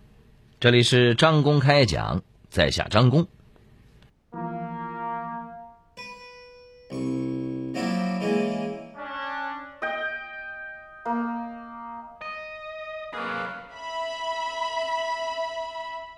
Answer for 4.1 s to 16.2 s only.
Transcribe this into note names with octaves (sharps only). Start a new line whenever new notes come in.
E3 F3 A#3
B4
C2 C#6
F3 F#3 A#3 D4 E4 F#4
E3 G#3 A#3 C#4
C#4 D4
D#5 G5
A#3
D#5
F#3 A#3 G#4 B4 F5
E5 B5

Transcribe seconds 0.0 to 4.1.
这里是张公开讲，在下张公。